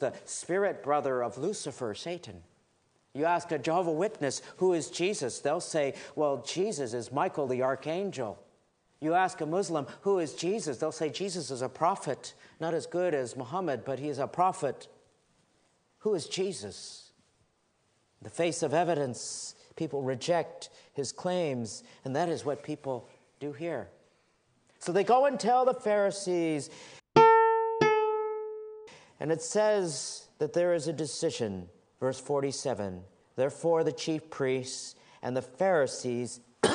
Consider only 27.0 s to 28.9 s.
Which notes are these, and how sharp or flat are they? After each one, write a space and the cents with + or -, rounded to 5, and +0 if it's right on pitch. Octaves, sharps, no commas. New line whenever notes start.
A4 +40
A4 -30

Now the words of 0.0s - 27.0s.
the spirit brother of Lucifer, Satan. You ask a Jehovah Witness, who is Jesus? They'll say, well, Jesus is Michael the archangel. You ask a Muslim, who is Jesus? They'll say, Jesus is a prophet, not as good as Muhammad, but he is a prophet. Who is Jesus? In the face of evidence, people reject his claims, and that is what people do here. So they go and tell the Pharisees,